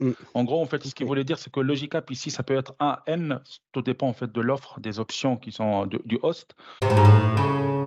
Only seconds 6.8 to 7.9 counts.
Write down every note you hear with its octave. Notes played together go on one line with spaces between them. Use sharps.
C3
A2
G#2
A2
C#3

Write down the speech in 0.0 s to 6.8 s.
Mm. En gros, en fait, ce qu'il voulait dire, c'est que Logic App ici, ça peut être un N, tout dépend en fait de l'offre, des options qui sont du host.